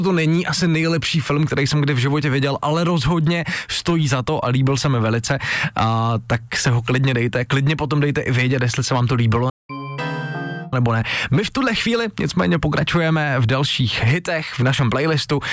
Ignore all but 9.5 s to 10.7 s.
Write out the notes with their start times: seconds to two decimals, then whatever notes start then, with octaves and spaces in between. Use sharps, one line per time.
9.69 C#3 C6 D7
9.98 D#3 A#3 B3 E5 G6
10.35 F3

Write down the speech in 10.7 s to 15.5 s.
nebo ne. My v tuhle chvíli nicméně pokračujeme v dalších hitech v našem playlistu